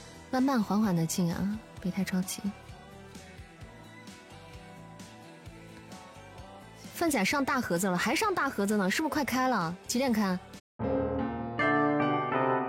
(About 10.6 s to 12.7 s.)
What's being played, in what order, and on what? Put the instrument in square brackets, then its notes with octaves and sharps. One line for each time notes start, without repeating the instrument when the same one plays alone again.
[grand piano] D#1 C#2 C4
A#2
[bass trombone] D3 [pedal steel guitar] D5 [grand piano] E5 G6 C7
[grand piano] B2 F#5 [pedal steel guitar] G4
[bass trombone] C3 [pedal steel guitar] A4 B4 D#5